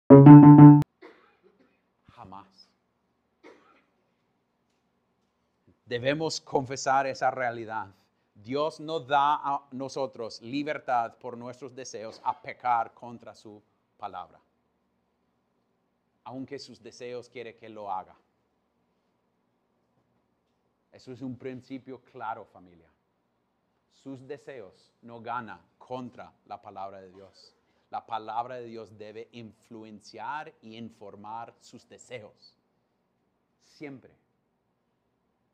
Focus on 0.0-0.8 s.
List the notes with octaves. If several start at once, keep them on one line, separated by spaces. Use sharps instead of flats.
C#3
D3
D3
D3